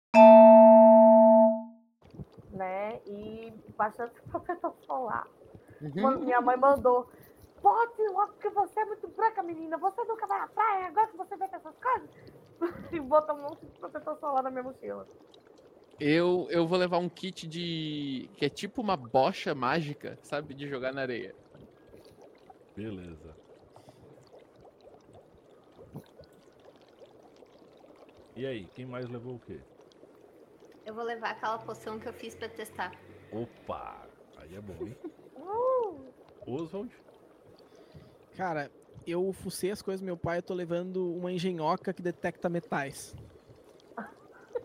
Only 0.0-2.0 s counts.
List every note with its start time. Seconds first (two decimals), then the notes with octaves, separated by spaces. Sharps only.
0.14 A#3 E5 A5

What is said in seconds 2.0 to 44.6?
Né? E bastante protetor solar. Quando minha mãe mandou. Pode, logo que você é muito branca, menina. Você nunca vai à praia, agora que você vê com essas coisas. E botou um monte de protetor solar na minha mochila. Eu, eu vou levar um kit de. que é tipo uma bocha mágica, sabe? De jogar na areia. Beleza. E aí, quem mais levou o quê? Eu vou levar aquela poção que eu fiz pra testar. Opa! Aí é bom, hein? Uh, Oswald? Cara, eu fucei as coisas do meu pai, eu tô levando uma engenhoca que detecta metais.